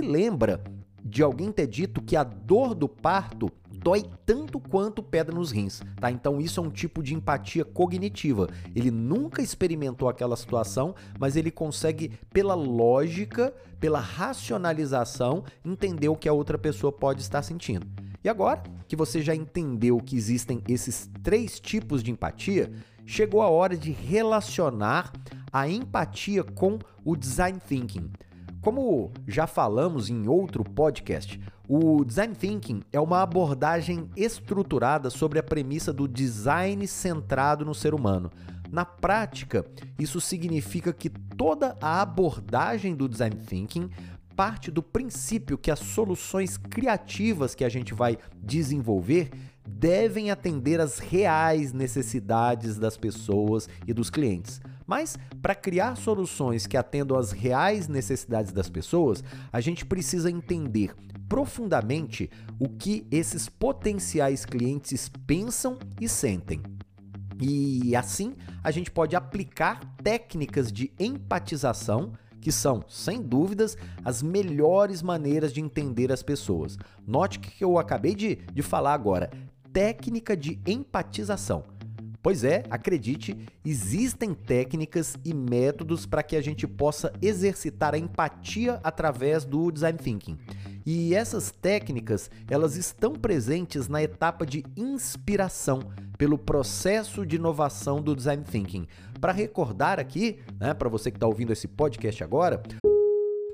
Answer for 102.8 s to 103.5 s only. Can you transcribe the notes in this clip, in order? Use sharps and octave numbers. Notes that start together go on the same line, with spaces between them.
G#4